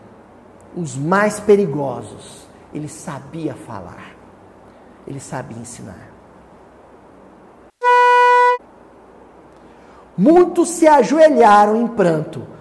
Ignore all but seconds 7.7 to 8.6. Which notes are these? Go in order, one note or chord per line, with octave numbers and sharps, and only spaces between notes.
B4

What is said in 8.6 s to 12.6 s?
Muitos se ajoelharam em pranto,